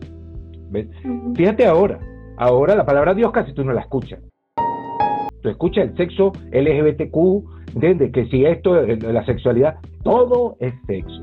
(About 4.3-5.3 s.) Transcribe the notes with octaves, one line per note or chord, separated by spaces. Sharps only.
A#5
G#5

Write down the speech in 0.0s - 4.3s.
¿ves? Fíjate ahora, ahora la palabra Dios casi tú no la escuchas.